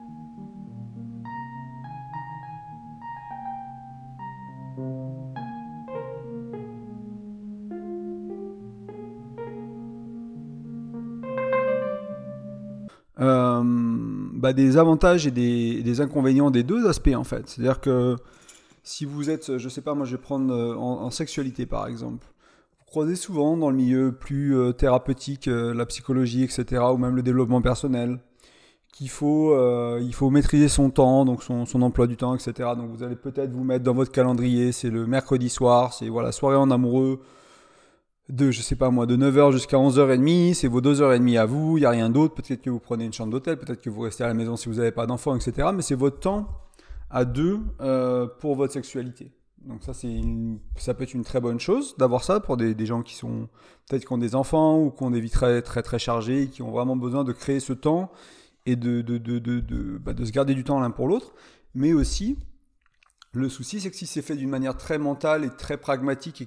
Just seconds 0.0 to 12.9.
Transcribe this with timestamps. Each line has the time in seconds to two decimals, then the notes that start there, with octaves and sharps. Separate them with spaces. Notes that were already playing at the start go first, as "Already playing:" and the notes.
Already playing: A#3 G#5
0.08 D#3
0.38 G3
0.67 A#2
0.96 A#3
1.25 C3 A#5
1.55 C3
1.84 D#3 G#5
2.13 D#3 A#5
2.43 A#2 G#5
2.72 A#3
3.02 C3 A#5
3.17 G#5
3.31 A#3 G5
3.46 G5
3.60 C3
3.90 C3
4.19 G3 A#5
4.48 C3
4.78 C3
5.07 D#3
5.36 A#3 G#5
5.66 D#3
5.88 C5
5.95 C3 A#4
6.24 A#3
6.53 A#2 G#4
6.83 G#3
7.12 G#3
7.42 G#3
7.71 G#3 F4
8.01 G#3
8.30 G#3 G4
8.60 A#2
8.89 A#3 G#4
9.18 C3
9.38 A#4
9.47 A#3 G#4
9.76 A#3
10.06 A#3
10.35 D3
10.64 A#3
10.94 A#3
11.23 C3 C5
11.38 C5
11.53 G#3 C5
11.68 D5
11.82 G3 D5
12.11 C3
12.40 G#3
12.70 G#3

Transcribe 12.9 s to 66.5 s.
bah, des avantages et des, inconvénients des deux aspects en fait. C'est-à-dire que si vous êtes, je sais pas, moi je vais prendre euh, en, sexualité par exemple. Croisez souvent dans le milieu plus euh, thérapeutique, euh, la psychologie, etc., ou même le développement personnel, qu'il faut, il faut maîtriser son temps, donc son, son, emploi du temps, etc. Donc vous allez peut-être vous mettre dans votre calendrier, c'est le mercredi soir, c'est voilà, soirée en amoureux, de, je sais pas moi, de 9h jusqu'à 11h30, c'est vos 2h30 à vous, il n'y a rien d'autre, peut-être que vous prenez une chambre d'hôtel, peut-être que vous restez à la maison si vous n'avez pas d'enfants, etc. Mais c'est votre temps à deux euh, pour votre sexualité. Donc ça, c'est ça peut être une très bonne chose d'avoir ça pour des, des, gens qui sont peut-être qui ont des enfants ou qui ont des vies très très très chargées, qui ont vraiment besoin de créer ce temps et de de, de, de, bah, de se garder du temps l'un pour l'autre. Mais aussi, le souci, c'est que si c'est fait d'une manière très mentale et très pragmatique et